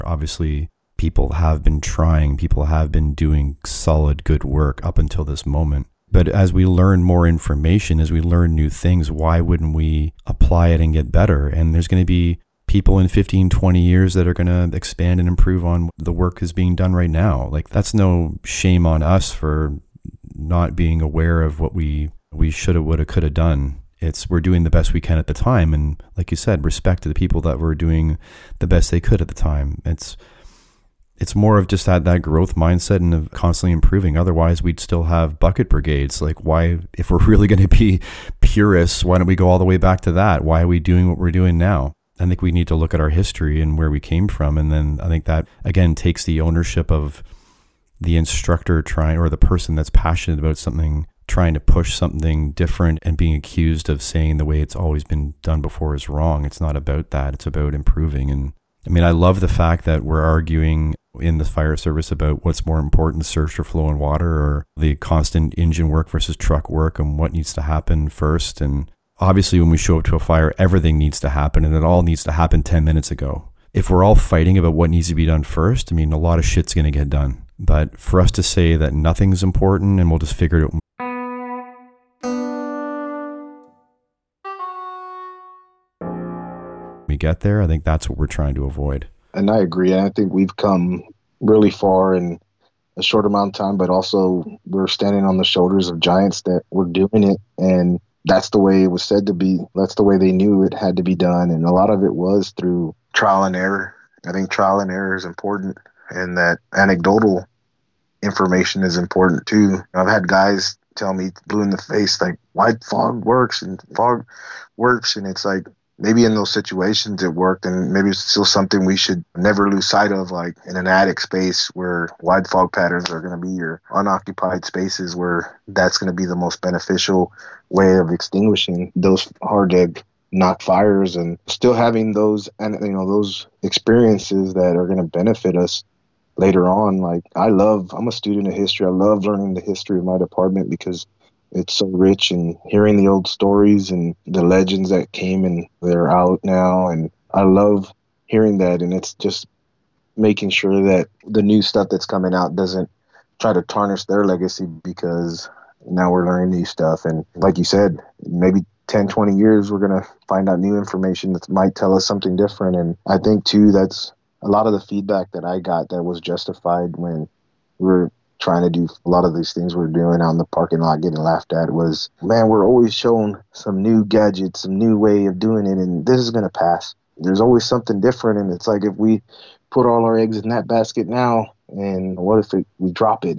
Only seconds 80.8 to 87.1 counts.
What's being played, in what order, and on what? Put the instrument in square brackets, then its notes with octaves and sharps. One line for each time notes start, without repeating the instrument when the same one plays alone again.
[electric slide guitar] B3
[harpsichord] B3 [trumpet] D4
[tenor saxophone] G4
F#4
[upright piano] A#1 F2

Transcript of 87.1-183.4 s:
we get there, I think that's what we're trying to avoid. And I agree. I think we've come really far in a short amount of time, but also we're standing on the shoulders of giants that were doing it. And that's the way it was said to be. That's the way they knew it had to be done. And a lot of it was through trial and error. I think trial and error is important and that anecdotal information is important too. I've had guys tell me blue in the face like wide fog works and fog works. And it's like maybe in those situations it worked and maybe it's still something we should never lose sight of like in an attic space where wide fog patterns are going to be your unoccupied spaces where that's going to be the most beneficial way of extinguishing those hard to knock fires and still having those and you know those experiences that are going to benefit us later on like i love i'm a student of history. I love learning the history of my department because it's so rich and hearing the old stories and the legends that came and they're out now. And i love hearing that. And it's just making sure that the new stuff that's coming out doesn't try to tarnish their legacy because now we're learning new stuff. And like you said maybe 10 20 years we're going to find out new information that might tell us something different. And i think too that's a lot of the feedback that i got that was justified when we were trying to do a lot of these things we are doing out in the parking lot getting laughed at was man we're always showing some new gadget some new way of doing it and this is going to pass. There's always something different and it's like if we put all our eggs in that basket now and what if it, we drop it